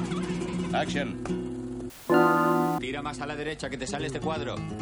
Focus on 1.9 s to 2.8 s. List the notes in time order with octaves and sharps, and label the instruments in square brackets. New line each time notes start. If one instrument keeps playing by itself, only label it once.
[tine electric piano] E3 D4 F6 [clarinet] B3 [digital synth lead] F4